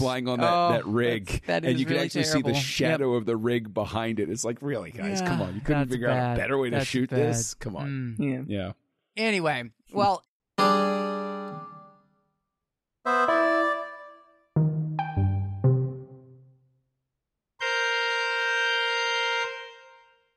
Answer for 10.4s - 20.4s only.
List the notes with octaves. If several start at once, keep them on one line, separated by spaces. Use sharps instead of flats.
G3 D4 G#4
B3 C5 E5
E4 D5
D#3
G5
G2
C3
A#4 C5 G6